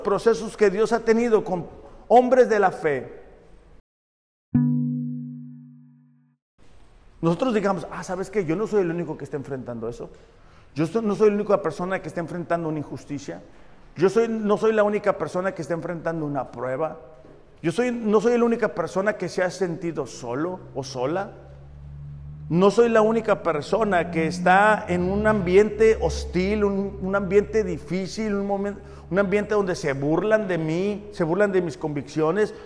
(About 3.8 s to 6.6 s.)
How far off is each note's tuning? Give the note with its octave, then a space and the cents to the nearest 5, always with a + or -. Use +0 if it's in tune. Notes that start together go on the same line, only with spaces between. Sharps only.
D3 +0 B3 -20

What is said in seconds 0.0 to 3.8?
procesos que Dios ha tenido con hombres de la fe,